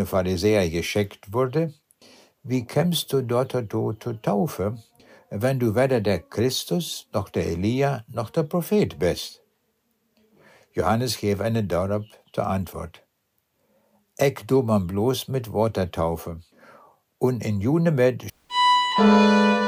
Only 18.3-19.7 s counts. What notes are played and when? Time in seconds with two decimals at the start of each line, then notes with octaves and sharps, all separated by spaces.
18.51 B5
18.98 G#3 A4 B4 D5 F5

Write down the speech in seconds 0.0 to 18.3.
den Pharisäern geschickt wurde, wie kämst du dort zur Taufe, wenn du weder der Christus, noch der Elia, noch der Prophet bist? Johannes gab eine darauf zur Antwort. Ich du man bloß mit Wassertaufe, und in Junemet